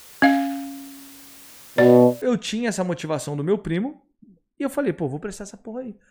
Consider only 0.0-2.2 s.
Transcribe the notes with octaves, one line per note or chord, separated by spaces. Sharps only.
C#4 F5
B2 D5